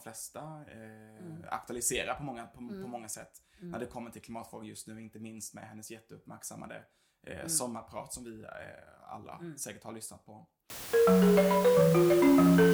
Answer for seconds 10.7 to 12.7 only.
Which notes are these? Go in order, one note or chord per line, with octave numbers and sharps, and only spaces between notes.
A#4
F#3
G#4
D5
B5
B4
E3
F4
D5
C#4
F3
A4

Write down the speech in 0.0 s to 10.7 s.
de flesta eh, aktualiserar på många, på, på många sätt. Mm. När det kommer till klimatfrågor just nu, inte minst med hennes jätteuppmärksammade eh, Mm. sommarprat som vi eh, alla säkert har lyssnat på.